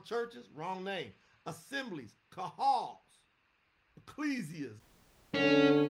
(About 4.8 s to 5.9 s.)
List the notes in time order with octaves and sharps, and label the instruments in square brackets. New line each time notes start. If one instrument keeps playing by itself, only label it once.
[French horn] D3 [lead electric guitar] C#4